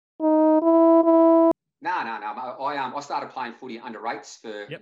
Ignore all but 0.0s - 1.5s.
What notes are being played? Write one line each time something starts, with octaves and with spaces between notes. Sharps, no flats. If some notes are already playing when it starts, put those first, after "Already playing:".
D#4
E4
E4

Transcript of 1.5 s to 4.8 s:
No, no, no. I um I started playing footy under eights for yep.